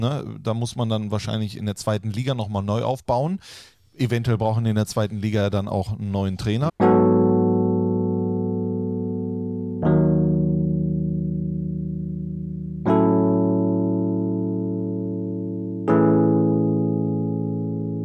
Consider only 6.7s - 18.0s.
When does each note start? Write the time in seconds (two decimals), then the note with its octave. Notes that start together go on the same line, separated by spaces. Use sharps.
6.80 G#2 F#3 B3 F#4 A4
9.83 D#2 D#3 F#3
12.86 A2 F#3 C#4 E4 A4
15.88 A2 E3 A3 C#4 G#4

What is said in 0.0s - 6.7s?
Ne? Da muss man dann wahrscheinlich in der zweiten Liga nochmal neu aufbauen. Eventuell brauchen die in der zweiten Liga ja dann auch einen neuen Trainer.